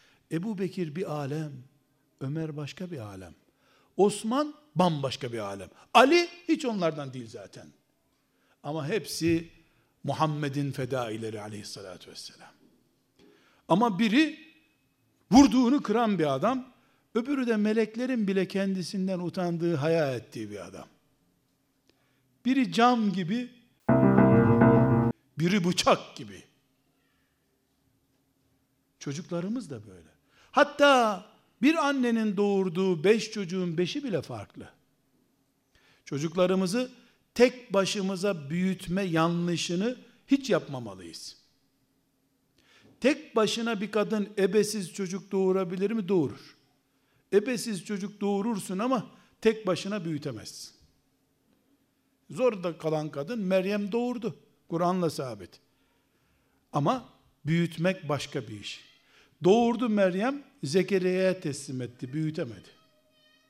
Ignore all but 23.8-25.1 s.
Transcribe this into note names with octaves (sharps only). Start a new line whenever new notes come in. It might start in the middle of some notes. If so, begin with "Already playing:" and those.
C2
G3
C2
A#2
A#2
C2
C2
A#2